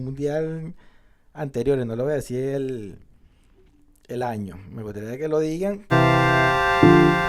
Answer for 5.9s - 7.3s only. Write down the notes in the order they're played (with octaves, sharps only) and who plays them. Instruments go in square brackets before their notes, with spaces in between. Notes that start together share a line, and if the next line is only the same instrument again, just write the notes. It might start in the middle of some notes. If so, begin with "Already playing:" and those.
Already playing: [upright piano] C3 E3 [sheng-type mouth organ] G4 C5 F5 A5
[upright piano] D3 F3